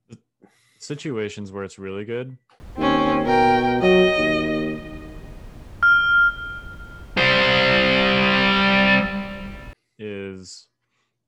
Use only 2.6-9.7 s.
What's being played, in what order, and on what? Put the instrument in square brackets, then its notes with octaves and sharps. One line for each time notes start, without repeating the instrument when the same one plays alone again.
[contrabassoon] D#2 [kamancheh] C4 C#4
[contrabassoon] B2 [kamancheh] A#4 G5
[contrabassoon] F#3 [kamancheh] D#5
[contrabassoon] D#2
[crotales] F6
[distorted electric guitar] G3 C5